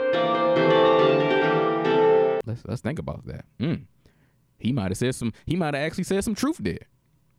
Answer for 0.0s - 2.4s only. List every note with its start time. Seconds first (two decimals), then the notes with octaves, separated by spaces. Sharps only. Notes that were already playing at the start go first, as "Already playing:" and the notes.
Already playing: C4 D4 A#4 C5
0.13 E3 A#3 D5
0.35 C5
0.56 C3 E3 A3 C5
0.70 D5
0.85 A#5
0.99 D3 G3 A#3 A5
1.09 A5
1.20 A#4
1.30 G4
1.41 E3 G3 A#3
1.85 C3 G3 A4